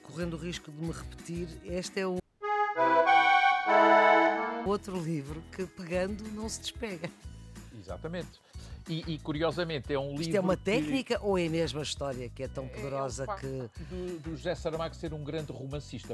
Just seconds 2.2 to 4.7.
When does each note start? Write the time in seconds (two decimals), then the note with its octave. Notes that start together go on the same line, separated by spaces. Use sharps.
2.43 G#4
2.77 C3 E4 B4
3.06 F#5 G5 C#6
3.67 G#3 E4 A4 F#5
4.35 A#3